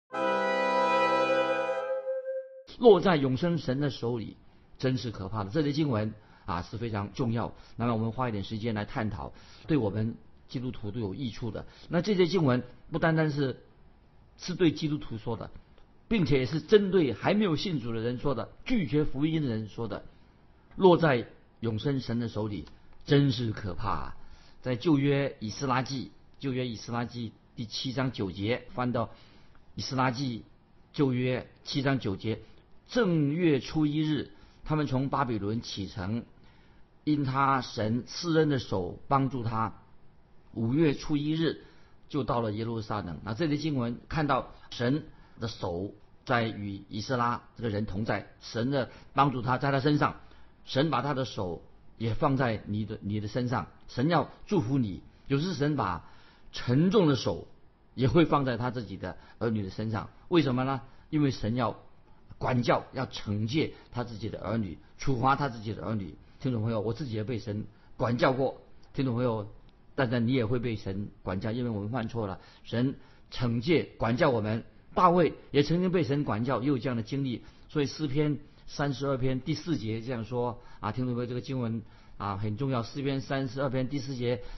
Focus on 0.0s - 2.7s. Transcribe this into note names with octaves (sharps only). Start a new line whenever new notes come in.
C2 G#4 B4 C5 E5 G5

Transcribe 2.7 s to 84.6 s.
落在永生神的手里，真是可怕的。这些经文。啊是非常重要。那么我们花一点时间来探讨，对我们基督徒都有益处的。那这些经文不单单是是对基督徒说的，并且是针对还没有信主的人说的，拒绝福音的人说的，落在永生神的手里，真是可怕。啊！在旧约以斯拉记，旧约以斯拉记第七章九节，翻到以斯拉记旧约七章九节，正月初一日，他们从巴比伦启程，因他神施恩的手帮助他，五月初一日就到了耶路撒冷。那这里经文看到神。的手在与以斯拉这个人同在，神的帮助他在他身上，神把他的手也放在你的你的身上，神要祝福你。有时神把沉重的手也会放在他自己的儿女的身上，为什么呢？因为神要管教，要惩戒他自己的儿女，处罚他自己的儿女。听众朋友，我自己也被神管教过。听众朋友，大家你也会被神管教，因为我们犯错了，神惩戒管教我们。大卫也曾经被神管教，也有这样的经历。所以诗篇三十二篇第四节这样说啊，听众朋友？这个经文啊很重要。诗篇三十二篇第四节，